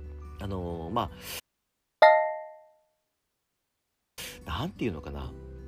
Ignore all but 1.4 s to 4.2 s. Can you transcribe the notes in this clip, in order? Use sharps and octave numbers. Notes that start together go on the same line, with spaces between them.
D#5 F5 A5 A#6 C7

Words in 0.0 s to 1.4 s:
あのま